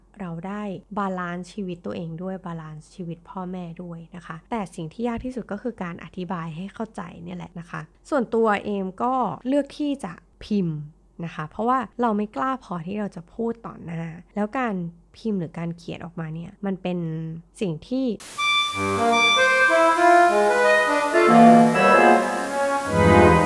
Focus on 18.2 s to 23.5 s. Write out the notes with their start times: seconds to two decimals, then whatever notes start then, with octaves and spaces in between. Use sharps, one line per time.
18.38 D6
18.73 G2
18.96 A#3
19.12 D6
19.37 C5
19.70 E4
19.97 F4
20.29 G#3
20.49 B4
20.64 D#5
20.88 D4
21.13 A3 F4 A4
21.28 B2 D3 E3 A#3
21.73 D#2 B2 G3 C#5 B5 E6
21.93 F#3 G#3 A#3 B3 F4 C5
22.36 C#4
22.86 E2 G2 F3 G#3 D#4 B4